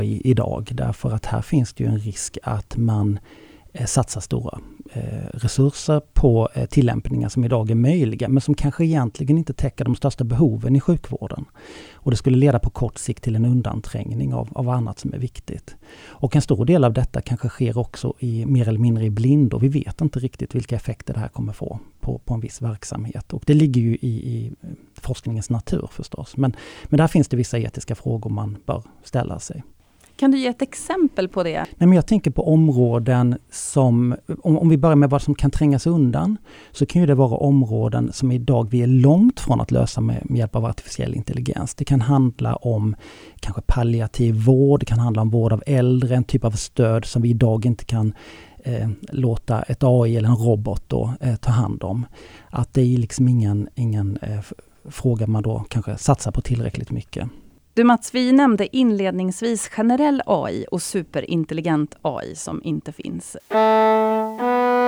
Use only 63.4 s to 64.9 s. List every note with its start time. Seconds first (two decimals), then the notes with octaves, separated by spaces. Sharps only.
63.52 A3
64.40 B3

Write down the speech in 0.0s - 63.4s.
AI idag? Därför att här finns det ju en risk att man Eh, satsa stora eh, resurser på eh, tillämpningar som idag är möjliga men som kanske egentligen inte täcker de största behoven i sjukvården. Och det skulle leda på kort sikt till en undanträngning av, av annat som är viktigt. Och en stor del av detta kanske sker också i mer eller mindre i blindo. Vi vet inte riktigt vilka effekter det här kommer få på, på en viss verksamhet. Och det ligger ju i, i forskningens natur förstås. Men, men där finns det vissa etiska frågor man bör ställa sig. Kan du ge ett exempel på det? Nej, men jag tänker på områden som, om, om vi börjar med vad som kan trängas undan, så kan ju det vara områden som idag vi är långt från att lösa med, med hjälp av artificiell intelligens. Det kan handla om kanske palliativ vård, det kan handla om vård av äldre, en typ av stöd som vi idag inte kan eh, låta ett AI eller en robot då, eh, ta hand om. Att det är liksom ingen, ingen eh, fråga man då kanske satsar på tillräckligt mycket. Du Mats, vi nämnde inledningsvis generell AI och superintelligent AI som inte finns.